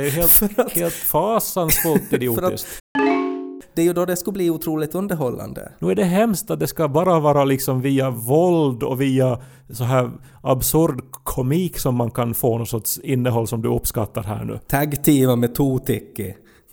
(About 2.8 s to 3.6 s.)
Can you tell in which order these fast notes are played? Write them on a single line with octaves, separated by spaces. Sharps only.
C#4 G#4 D#4 F5 F#4